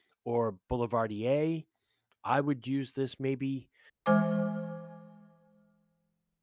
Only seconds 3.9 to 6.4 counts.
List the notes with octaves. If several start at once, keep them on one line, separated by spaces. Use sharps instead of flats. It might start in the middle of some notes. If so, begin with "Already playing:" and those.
E3 G#3 C5 G#5 D6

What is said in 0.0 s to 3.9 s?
or Boulevardier. I would use this maybe